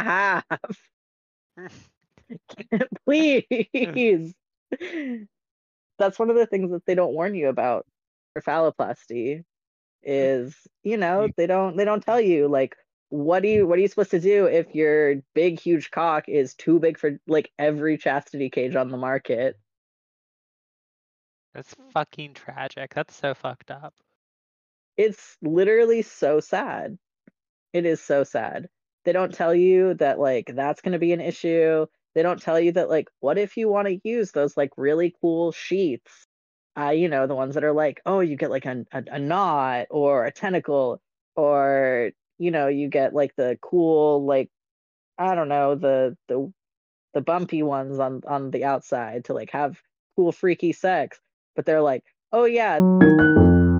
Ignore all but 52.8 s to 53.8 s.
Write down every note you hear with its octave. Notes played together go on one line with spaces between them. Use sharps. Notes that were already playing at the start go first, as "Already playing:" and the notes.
Already playing: F#3
D#3 G#6
F#6
F2